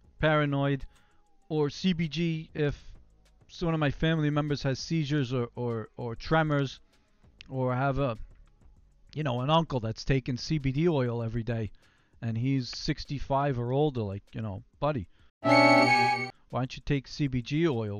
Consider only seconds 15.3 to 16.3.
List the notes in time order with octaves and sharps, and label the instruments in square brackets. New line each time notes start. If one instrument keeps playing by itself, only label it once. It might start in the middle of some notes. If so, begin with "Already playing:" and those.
[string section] B2 G4 C#7 [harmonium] C#4 D4 E5
[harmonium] G#5